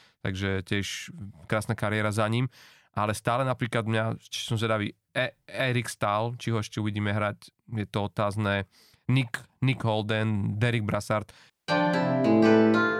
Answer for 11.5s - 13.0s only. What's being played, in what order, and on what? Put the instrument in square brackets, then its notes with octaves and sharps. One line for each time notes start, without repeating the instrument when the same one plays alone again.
[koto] F3 D4 G5
[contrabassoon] C3 [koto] E4
[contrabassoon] A2 [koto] G#3
[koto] G4 A4 B4
F4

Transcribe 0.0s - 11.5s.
takže tiež krásna kariéra za ním. Ale stále napríklad mňa, či som zvedavý, e- Erik Stahl, či ho ešte uvidíme hrať, je to otázne. Nick, Nick Holden, Derek Brassard,